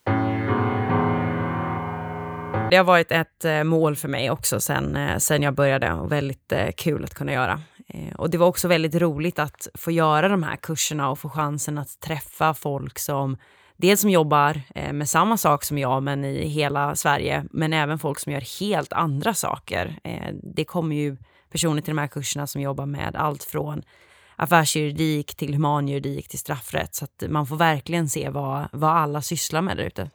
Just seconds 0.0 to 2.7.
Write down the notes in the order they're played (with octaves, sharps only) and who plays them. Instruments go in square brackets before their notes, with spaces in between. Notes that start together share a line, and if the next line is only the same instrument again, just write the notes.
[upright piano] F#2 A2
G#2 B2
E2 G#2
A2